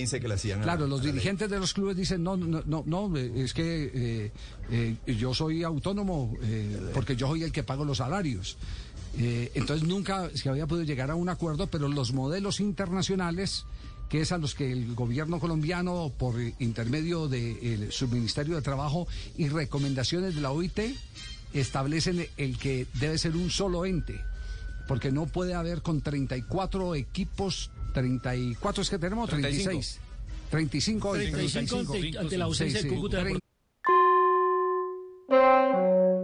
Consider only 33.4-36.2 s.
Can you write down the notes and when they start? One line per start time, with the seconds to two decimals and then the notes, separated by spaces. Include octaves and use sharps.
33.85 F#4 C6 A6
35.31 C4 C#5
35.74 F#3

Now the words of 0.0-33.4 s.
15 que le hacían Claro, a los ley. dirigentes de los clubes dicen, no, no, no, no, eh, es que eh, eh, yo soy autónomo eh, porque yo soy el que pago los salarios. Eh, entonces nunca se había podido llegar a un acuerdo, pero los modelos internacionales que es a los que el gobierno colombiano, por intermedio del subministerio de Trabajo y recomendaciones de la OIT, establecen el que debe ser un solo ente, porque no puede haber con 34 equipos, 34 es que tenemos, 36. 35 hoy, 35 ante, ante la ausencia Sí, de sí, Cúcuta Deportivo.